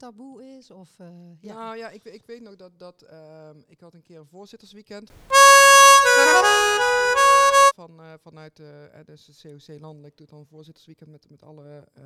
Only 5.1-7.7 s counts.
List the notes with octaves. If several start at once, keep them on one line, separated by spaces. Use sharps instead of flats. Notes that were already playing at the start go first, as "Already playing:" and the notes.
C#5
B4
C#4
D#4
F#4
G#4
B4
C#5
C#5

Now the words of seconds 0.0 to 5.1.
taboe is. Of, uh, ja. Nou ja, ik, ik weet nog dat, dat ehm, ik had een keer een voorzittersweekend